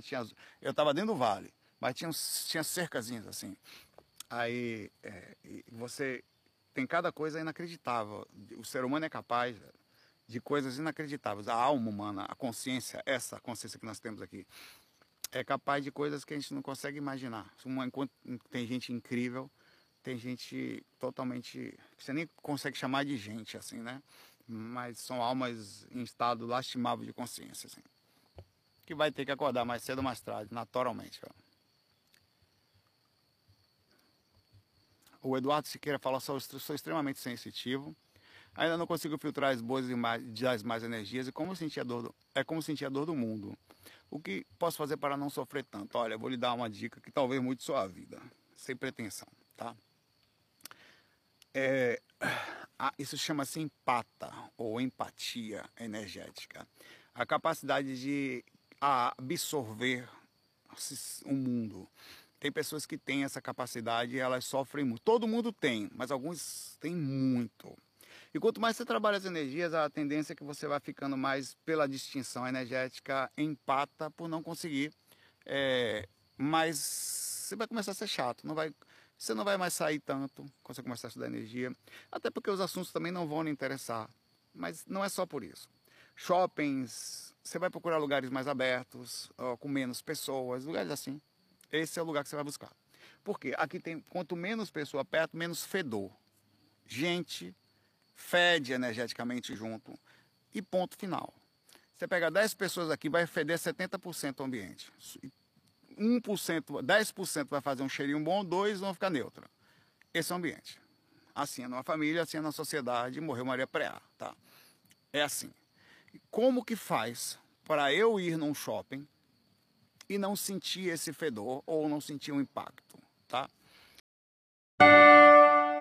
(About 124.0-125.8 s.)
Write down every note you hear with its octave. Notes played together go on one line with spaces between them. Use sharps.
D4 F#5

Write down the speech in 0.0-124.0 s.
Tinha, eu estava dentro do vale, mas tinha, tinha cercazinhas assim. Aí é, você tem cada coisa inacreditável. O ser humano é capaz, de coisas inacreditáveis. A alma humana, a consciência, essa consciência que nós temos aqui, é capaz de coisas que a gente não consegue imaginar. Tem gente incrível, tem gente totalmente. que você nem consegue chamar de gente, assim, né? Mas são almas em estado lastimável de consciência, assim. Que vai ter que acordar mais cedo ou mais tarde, naturalmente. Ó. O Eduardo Siqueira fala: sou, sou extremamente sensitivo Ainda não consigo filtrar as boas e as más energias e como sentir a dor do, é como sentir a dor do mundo. O que posso fazer para não sofrer tanto? Olha, vou lhe dar uma dica que talvez mude sua vida, sem pretensão, tá? É, isso chama-se empata ou empatia energética. A capacidade de absorver o mundo. Tem pessoas que têm essa capacidade e elas sofrem muito. Todo mundo tem, mas alguns têm muito. E quanto mais você trabalha as energias, a tendência é que você vai ficando mais pela distinção energética, empata por não conseguir. É, mas você vai começar a ser chato, não vai, você não vai mais sair tanto quando você começar a estudar energia. Até porque os assuntos também não vão lhe interessar. Mas não é só por isso. Shoppings, você vai procurar lugares mais abertos, com menos pessoas, lugares assim. Esse é o lugar que você vai buscar. Porque aqui tem, quanto menos pessoa perto, menos fedor. Gente fede energeticamente junto. E ponto final. Você pega 10 pessoas aqui, vai feder 70% o ambiente. 1%, 10% vai fazer um cheirinho bom, 2% vão ficar neutro. Esse é o ambiente. Assim é numa família, assim é na sociedade, morreu Maria Preá, tá? É assim. Como que faz para eu ir num shopping e não sentir esse fedor ou não sentir um impacto, tá?